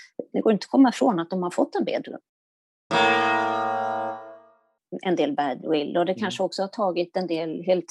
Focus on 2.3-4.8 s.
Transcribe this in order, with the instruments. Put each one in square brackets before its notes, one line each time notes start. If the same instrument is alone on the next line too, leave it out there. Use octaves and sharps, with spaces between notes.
[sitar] A2 A#3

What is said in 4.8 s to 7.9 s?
en del badwill och det mm. kanske också har tagit en del,